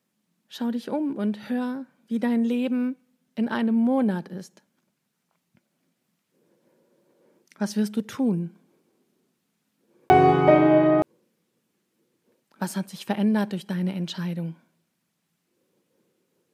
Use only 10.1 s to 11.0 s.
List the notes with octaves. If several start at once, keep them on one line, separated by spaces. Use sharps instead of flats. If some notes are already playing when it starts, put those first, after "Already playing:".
Already playing: F#2 C#3 E3 F#4 G#4 F#5
D#4 D#5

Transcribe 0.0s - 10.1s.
schau dich um und hör, wie dein Leben in einem Monat ist. Was wirst du tun?